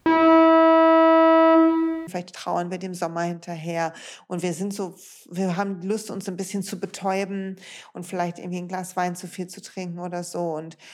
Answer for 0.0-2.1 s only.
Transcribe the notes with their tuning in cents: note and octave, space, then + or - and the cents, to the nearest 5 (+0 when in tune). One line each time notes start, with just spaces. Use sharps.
E4 -25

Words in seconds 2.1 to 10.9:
Vielleicht trauern wir dem Sommer hinterher und wir sind so, wir haben Lust, uns ein bisschen zu betäuben und vielleicht irgendwie ein Glas Wein zu viel zu trinken oder so und